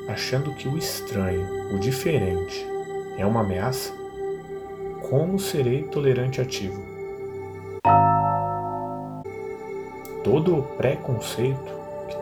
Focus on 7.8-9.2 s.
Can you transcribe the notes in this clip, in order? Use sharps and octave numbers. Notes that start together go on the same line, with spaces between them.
G#1 F5 A5 A#5 E6